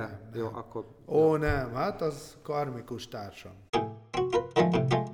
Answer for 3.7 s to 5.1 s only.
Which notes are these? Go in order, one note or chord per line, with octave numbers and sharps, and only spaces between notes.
A2 G4 G#4
C4 F#4
F4 A#4 B4
D3 D#3 F3 G#3 A3
A2 C3
G#3 A3 F4 G4